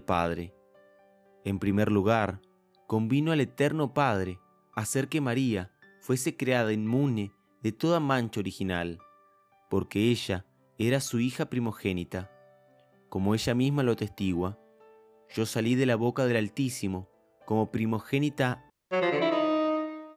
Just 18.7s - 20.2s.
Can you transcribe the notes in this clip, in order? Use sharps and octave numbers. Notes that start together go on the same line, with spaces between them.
F#3
F3
D3
E4
D#4